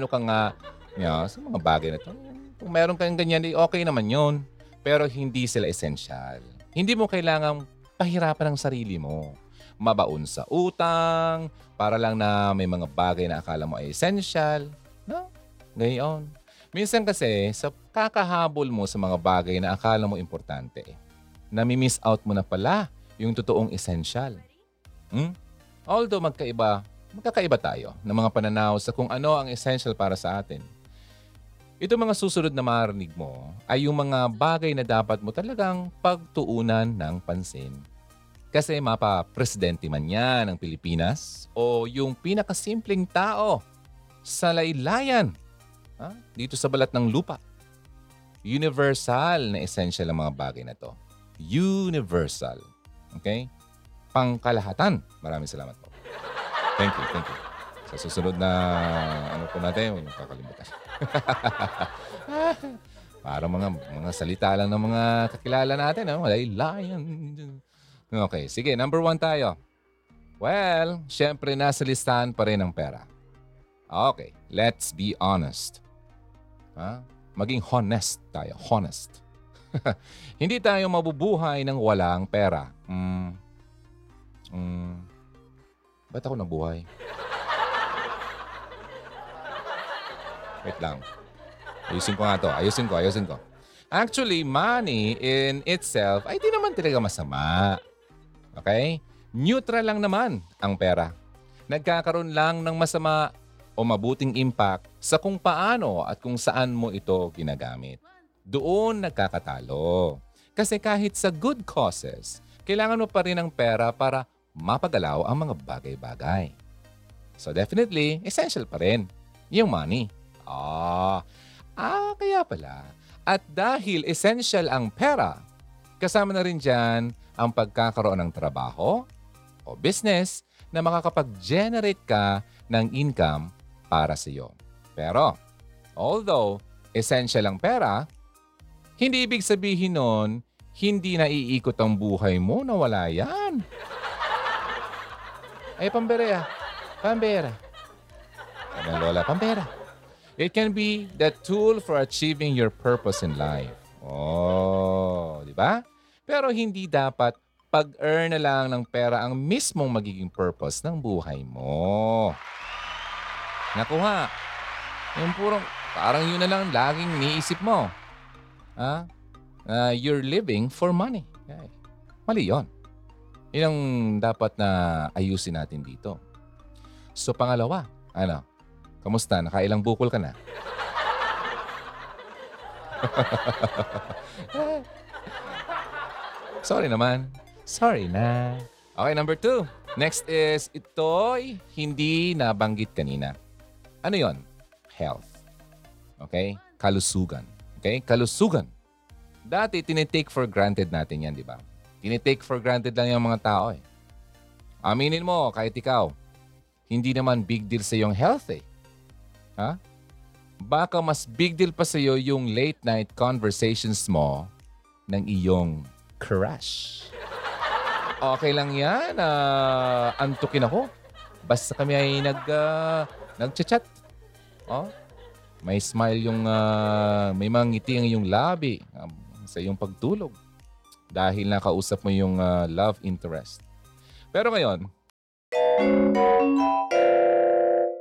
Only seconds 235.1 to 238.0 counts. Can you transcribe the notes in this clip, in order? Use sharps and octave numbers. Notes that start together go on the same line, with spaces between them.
B4 D#5 F5 A5
G#3 C#4 F#4 C5 C#5
A#4 C#5 F#5 B5
C#4
E5 G5 B5
F4 B4 C5 D5 E5 F5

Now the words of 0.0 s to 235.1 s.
ka nga yeah, sa mga bagay na to. Kung meron kang ganyan, eh, okay naman yun. Pero hindi sila essential. Hindi mo kailangang pahirapan ang sarili mo. Mabaon sa utang, para lang na may mga bagay na akala mo ay essential. No? Gayon. Minsan kasi, sa kakahabol mo sa mga bagay na akala mo importante, nami-miss out mo na pala yung totoong essential. Hmm? Although magkaiba, magkakaiba tayo ng mga pananaw sa kung ano ang essential para sa atin. Ito mga susunod na marinig mo ay yung mga bagay na dapat mo talagang pagtuunan ng pansin. Kasi mapa-presidente man yan ng Pilipinas o yung pinakasimpleng tao sa laylayan ha? dito sa balat ng lupa. Universal na essential ang mga bagay na to. Universal. Okay? Pangkalahatan. Maraming salamat po. Thank you, thank you. Sa susunod na ano po natin, huwag niyo kakalimutan. Para mga mga salita lang ng mga kakilala natin. No? Ay, lion. Okay, sige. Number one tayo. Well, syempre nasa listahan pa rin ang pera. Okay, let's be honest. Ha? Maging honest tayo. Honest. Hindi tayo mabubuhay ng walang pera. Mm. Mm. Ba't ako nabuhay? Wait lang. Ayusin ko nga to. Ayusin ko, ayusin ko. Actually, money in itself ay di naman talaga masama. Okay? Neutral lang naman ang pera. Nagkakaroon lang ng masama o mabuting impact sa kung paano at kung saan mo ito ginagamit. Doon nagkakatalo. Kasi kahit sa good causes, kailangan mo pa rin ng pera para mapagalaw ang mga bagay-bagay. So definitely, essential pa rin yung money. Ah, ah, kaya pala. At dahil essential ang pera, kasama na rin dyan ang pagkakaroon ng trabaho o business na makakapag-generate ka ng income para sa iyo. Pero, although essential ang pera, hindi ibig sabihin nun, hindi na iikot ang buhay mo na wala yan. Ay, pambera. Pambera. Sabi ng lola, pambera. It can be the tool for achieving your purpose in life. Oh, di ba? Pero hindi dapat pag-earn na lang ng pera ang mismong magiging purpose ng buhay mo. Nakuha. Yung purong, parang yun na lang laging niisip mo. Ha? Ah, you're living for money. Ay, mali yon. Yun ang dapat na ayusin natin dito. So pangalawa, ano? Kamusta? Nakailang bukol ka na? Sorry naman. Sorry na. Okay, number two. Next is, ito'y hindi nabanggit kanina. Ano yon? Health. Okay? Kalusugan. Okay? Kalusugan. Dati, tinitake for granted natin yan, di ba? Tinitake for granted lang yung mga tao eh. Aminin mo, kahit ikaw, hindi naman big deal sa iyong health eh. Ha? baka mas big deal pa sa'yo yung late night conversations mo ng iyong crush. Okay lang yan. ah, antukin ako. Basta kami ay nag, uh, nag-chat. Oh, may smile yung, ah, may mga ngiti ang iyong labi um, sa iyong pagtulog. Dahil nakausap mo yung ah, love interest. Pero ngayon,